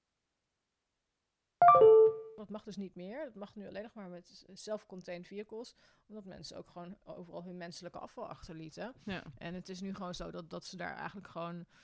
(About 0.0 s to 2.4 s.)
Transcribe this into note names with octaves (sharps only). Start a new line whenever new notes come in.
F5
D6
C5
A4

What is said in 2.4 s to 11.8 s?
Dat mag dus niet meer. Dat mag nu alleen nog maar met self-contained vehicles. Omdat mensen ook gewoon overal hun menselijke afval achterlieten. ja. En het is nu gewoon zo dat, dat ze daar eigenlijk gewoon...